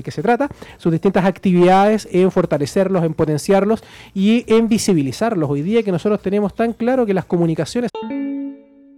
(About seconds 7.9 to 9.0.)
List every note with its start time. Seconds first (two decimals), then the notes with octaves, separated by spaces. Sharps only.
7.95 A4
8.02 A3
8.10 C#4